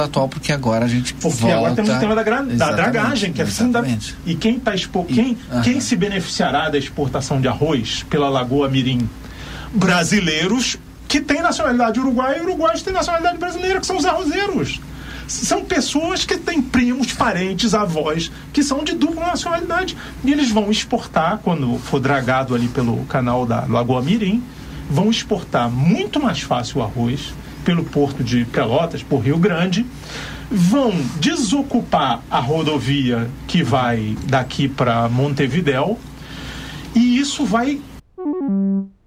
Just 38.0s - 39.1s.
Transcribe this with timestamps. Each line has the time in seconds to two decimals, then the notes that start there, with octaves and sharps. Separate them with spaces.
38.18 F#4
38.25 D4
38.33 F#4
38.41 C#4
38.48 G3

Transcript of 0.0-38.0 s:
atual, porque agora a gente porque volta... agora temos o tema da, gra... da dragagem, que é fundamental. E quem, tá expo... Quem, quem se beneficiará da exportação de arroz pela Lagoa Mirim? Brasileiros que têm nacionalidade uruguaia e uruguaios que têm nacionalidade brasileira, que são os arrozeiros são pessoas que têm primos, parentes, avós que são de dupla nacionalidade. E eles vão exportar, quando for dragado ali pelo canal da Lagoa Mirim, vão exportar muito mais fácil o arroz pelo porto de Pelotas, por Rio Grande, vão desocupar a rodovia que vai daqui para Montevidéu, e isso vai